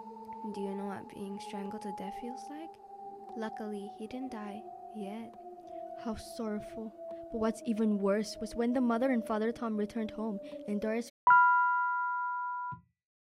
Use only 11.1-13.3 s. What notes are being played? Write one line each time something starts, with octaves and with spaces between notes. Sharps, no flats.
B5 F6